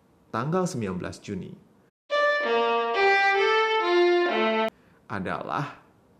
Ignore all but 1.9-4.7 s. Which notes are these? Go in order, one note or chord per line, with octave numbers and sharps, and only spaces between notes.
D5
A#3
G4
A4
F4
A3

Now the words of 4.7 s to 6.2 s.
adalah